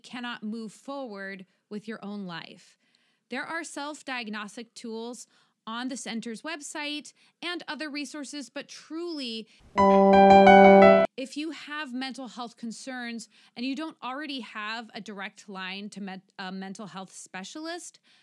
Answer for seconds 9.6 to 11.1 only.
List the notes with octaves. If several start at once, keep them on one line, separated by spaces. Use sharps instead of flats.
G3 B5
G5
G5
F#5
F#5
E5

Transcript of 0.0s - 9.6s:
cannot move forward with your own life. There are self diagnostic tools on the center's website and other resources. But truly,